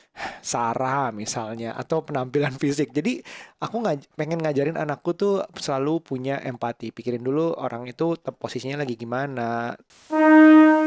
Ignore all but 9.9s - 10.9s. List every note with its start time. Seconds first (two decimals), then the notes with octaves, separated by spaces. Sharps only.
10.13 D#4